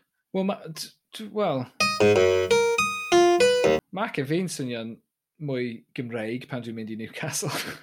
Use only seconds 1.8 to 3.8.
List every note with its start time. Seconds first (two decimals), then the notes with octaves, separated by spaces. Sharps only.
1.81 D#5
2.01 G#2
2.16 F#2
2.51 A#4
2.79 D#6
3.12 F4
3.40 B4
3.64 D#2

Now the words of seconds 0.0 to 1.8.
Wel, ma, well,